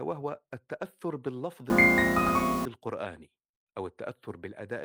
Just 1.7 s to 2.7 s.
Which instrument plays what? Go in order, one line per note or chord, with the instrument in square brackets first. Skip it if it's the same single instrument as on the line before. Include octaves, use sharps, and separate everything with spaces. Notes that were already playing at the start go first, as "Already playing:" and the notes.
Already playing: [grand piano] A#1 A#2 F3 G#3 C4
C7
A#6
D#6
D#6
C#6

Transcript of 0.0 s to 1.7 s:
وهو التأثر باللفظ